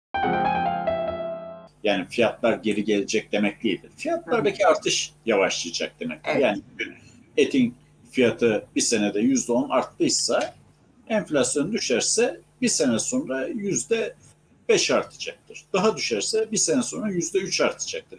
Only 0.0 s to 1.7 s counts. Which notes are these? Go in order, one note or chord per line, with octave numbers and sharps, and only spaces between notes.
G5
F3 G#3 C4 F#5
G5
G#5
G5
F5
E5
E5